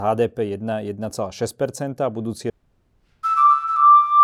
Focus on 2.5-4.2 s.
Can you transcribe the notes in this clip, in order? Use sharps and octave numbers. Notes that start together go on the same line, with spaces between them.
E6
D6
E6
E6
D6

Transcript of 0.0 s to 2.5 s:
HDP 1,6%, budúci